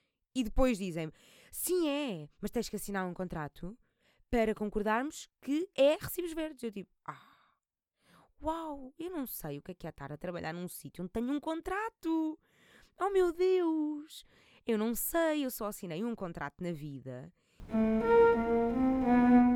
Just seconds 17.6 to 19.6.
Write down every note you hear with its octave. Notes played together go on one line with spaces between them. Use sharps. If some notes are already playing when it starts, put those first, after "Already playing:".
A3
A#4
A#3
C4
B3